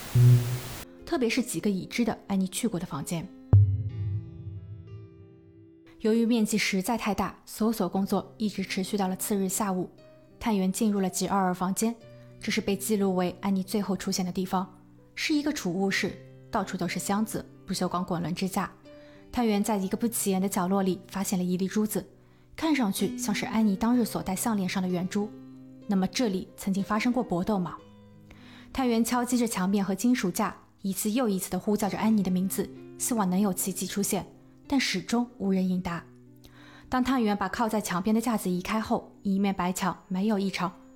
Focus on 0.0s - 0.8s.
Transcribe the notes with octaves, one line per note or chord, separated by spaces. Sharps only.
B2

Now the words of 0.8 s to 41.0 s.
特别是几个已知的安妮去过的房间。由于面积实在太大，搜索工作一直持续到了次日下午。探员进入了 G 二二房间，这是被记录为安妮最后出现的地方，是一个储物室，到处都是箱子、不锈钢滚轮支架。探员在一个不起眼的角落里发现了一粒珠子，看上去像是安妮当日所戴项链上的圆珠。那么这里曾经发生过搏斗吗？探员敲击着墙面和金属架，一次又一次地呼叫着安妮的名字，希望能有奇迹出现。但始终无人应答。当探员把靠在墙边的架子移开后，一面白墙没有异常，